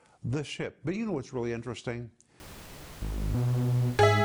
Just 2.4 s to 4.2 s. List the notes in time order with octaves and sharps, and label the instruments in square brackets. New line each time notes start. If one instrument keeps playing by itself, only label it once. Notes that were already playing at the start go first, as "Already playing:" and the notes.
[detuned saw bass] G#1
B2
[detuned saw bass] G#2 [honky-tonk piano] G#4 E5